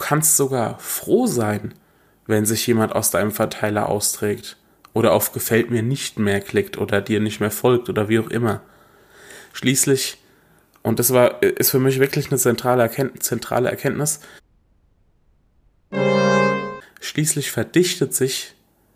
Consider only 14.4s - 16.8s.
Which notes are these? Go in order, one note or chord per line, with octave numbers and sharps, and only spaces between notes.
C#3 G3 G#3 A#3 C#4 C5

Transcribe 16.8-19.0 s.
schließlich verdichtet sich